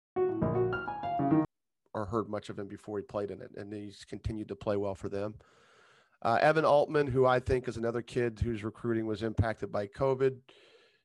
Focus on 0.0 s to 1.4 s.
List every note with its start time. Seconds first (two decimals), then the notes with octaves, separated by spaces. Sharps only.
0.16 F#4
0.28 A2
0.42 A#1
0.55 F#4
0.73 F6
0.87 G#5
1.03 F5
1.19 C#3
1.31 D#3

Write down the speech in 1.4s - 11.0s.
or heard much of him before he played in it, and he's continued to play well for them. Uh, Evan Altman, who I think is another kid whose recruiting was impacted by COVID,